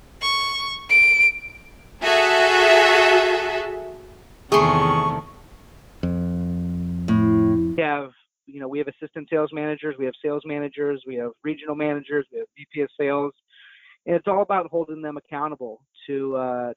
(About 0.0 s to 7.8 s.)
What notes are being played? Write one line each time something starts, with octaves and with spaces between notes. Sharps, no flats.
C#6
D7
F#4 G#4 A4 E5
E2 C3 D#3 A3 G#4 C6 C#6
F2
A2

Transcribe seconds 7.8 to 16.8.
have you know we have assistant sales managers, we have sales managers, we have regional managers, we have VP of sales and it's all about holding them accountable to uh,